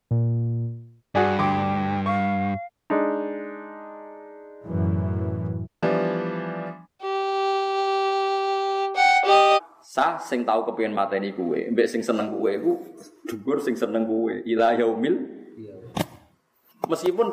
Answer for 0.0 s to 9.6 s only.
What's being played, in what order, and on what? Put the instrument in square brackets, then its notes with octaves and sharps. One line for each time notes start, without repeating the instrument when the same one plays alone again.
[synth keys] A#2
[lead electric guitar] G2 [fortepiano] F#4 G#4 D5
[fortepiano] D2 C6 D6 [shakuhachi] G5
[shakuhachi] F5 [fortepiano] C#6
[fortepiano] G#3 D4 D#4
[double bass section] F#2 A2 E3
[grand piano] E3 F3 G3 B3 D4
[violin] G4
F#5 G5
G4 D#5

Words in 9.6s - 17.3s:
sah sing tau kepengin mateni kuwe, mbek sing seneng kuwe iku dhuwur sing seneng kuwe. Ila yaumil Meskipun